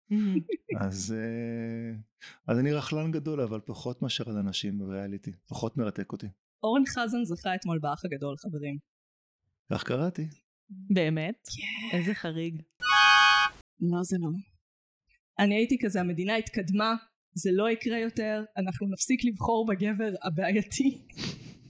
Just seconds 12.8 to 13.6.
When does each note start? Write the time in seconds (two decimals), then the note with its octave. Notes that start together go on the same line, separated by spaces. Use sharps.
12.82 F#6
12.85 D#6
12.89 C#6
12.92 G#5
12.95 G6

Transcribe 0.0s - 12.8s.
מהמם. אז, אה, אז אני רכלן גדול, אבל פחות מאשר על אנשים בריאליטי. פחות מרתק אותי. אורן חזן זכה אתמול באח הגדול חברים כך קראתי. באמת? איזה חריג.